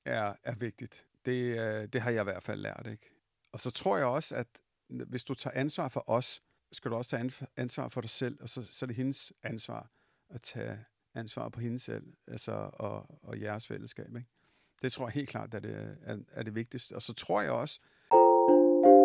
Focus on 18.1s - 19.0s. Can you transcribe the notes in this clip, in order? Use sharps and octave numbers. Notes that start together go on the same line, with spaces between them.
F4 A4 C5 G5 A#5
D4 F4 C5
D4 G4 C5 F5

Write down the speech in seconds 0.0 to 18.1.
er, er vigtigt. Det, øh, det har jeg i hvert fald lært, ikke? Og så tror jeg også, at hvis du tager ansvar for os, skal du også tage ansvar for dig selv, og så, så er det hendes ansvar at tage ansvar på hende selv, altså, og, og jeres fællesskab. Ikke? Det tror jeg helt klart er det, er, er det vigtigste. Og så tror jeg også,